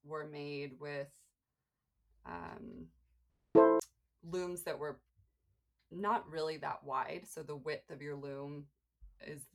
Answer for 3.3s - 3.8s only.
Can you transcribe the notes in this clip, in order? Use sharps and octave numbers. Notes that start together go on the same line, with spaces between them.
E4 A4 C5